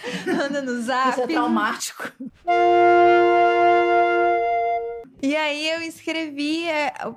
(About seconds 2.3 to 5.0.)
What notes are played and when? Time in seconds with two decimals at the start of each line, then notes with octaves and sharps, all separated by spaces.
2.48 F4 A#4 F5